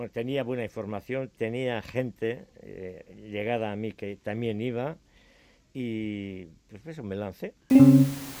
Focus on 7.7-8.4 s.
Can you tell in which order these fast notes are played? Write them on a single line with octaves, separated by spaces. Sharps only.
C4 C#4 C#3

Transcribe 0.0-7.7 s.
Bueno, tenía buena información, tenía gente eh, llegada a mí que también iba y pues eso, me lancé.